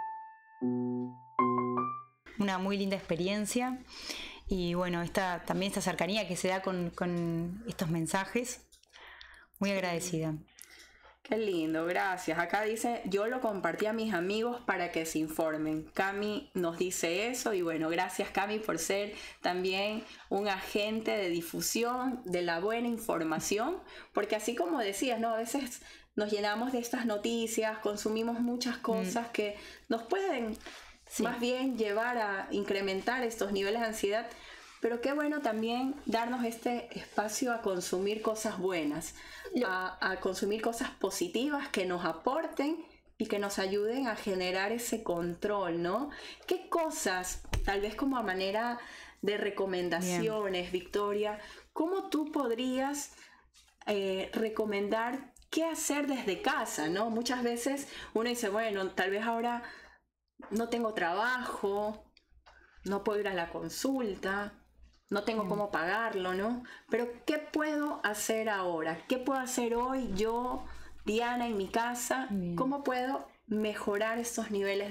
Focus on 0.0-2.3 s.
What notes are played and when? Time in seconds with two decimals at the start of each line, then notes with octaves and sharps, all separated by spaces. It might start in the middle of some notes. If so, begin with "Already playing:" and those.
Already playing: A5
0.61 B2
1.39 B2 C6
1.58 C6
1.77 D6